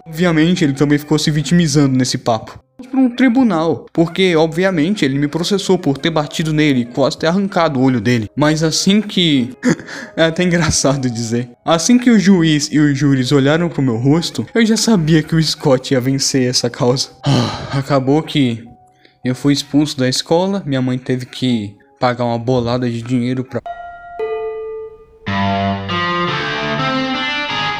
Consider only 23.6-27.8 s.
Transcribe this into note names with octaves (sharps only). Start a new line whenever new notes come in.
F5
A4
G2
F3
D3 A3
C4
D4
G#4 A#4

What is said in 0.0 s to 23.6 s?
Obviamente, ele também ficou se vitimizando nesse papo para um tribunal, porque obviamente ele me processou por ter batido nele e quase ter arrancado o olho dele. Mas assim que é até engraçado dizer. Assim que o juiz e os júris olharam pro meu rosto, eu já sabia que o Scott ia vencer essa causa. Acabou que eu fui expulso da escola, minha mãe teve que pagar uma bolada de dinheiro para